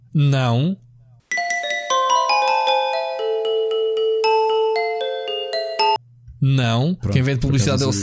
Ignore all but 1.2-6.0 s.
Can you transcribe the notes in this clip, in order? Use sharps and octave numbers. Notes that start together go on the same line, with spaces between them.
B6
F5
B6
D5
B6
C5 C6
B5
E5
G#5
C5
A5
C5 G#5
E5
A4
A4
A4
A4
A4 A5
A4
F5
C5
G#4
E5
G#4 A5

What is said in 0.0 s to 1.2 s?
Não.